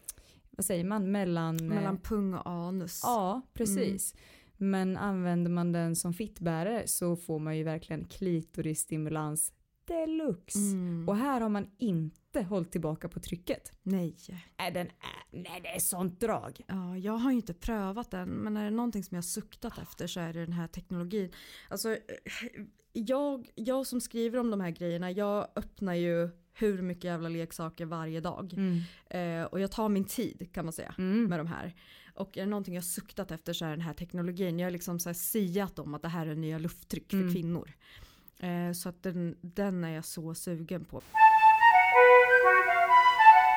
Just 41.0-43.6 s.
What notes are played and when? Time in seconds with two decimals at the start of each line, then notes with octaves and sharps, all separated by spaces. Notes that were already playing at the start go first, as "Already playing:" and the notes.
41.16 A5
41.33 A5
41.58 A#5
41.72 F#5
41.94 B4
42.29 G6
42.44 F#4
42.67 F5
42.88 B5
43.19 A5
43.33 F#5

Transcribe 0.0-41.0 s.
vad säger man, mellan... eh, Mellan pung och anus. Ja, precis. Men använder man den som fittbärare så får man ju verkligen klitorisstimulans deluxe. Mm. Och här har man inte hållit tillbaka på trycket. Nej. Nej, den är, nej det är sånt drag. Ja, jag har ju inte prövat den men är det någonting som jag suktat efter så är det den här teknologin. Alltså, jag, jag som skriver om de här grejerna, jag öppnar ju hur mycket jävla leksaker varje dag. Mm. Eh, och jag tar min tid kan man säga med de här. Och är det någonting jag suktat efter så är den här teknologin. Jag har liksom så här siat om att det här är nya lufttryck för Mm. kvinnor. Eh, så att den, den är jag så sugen på.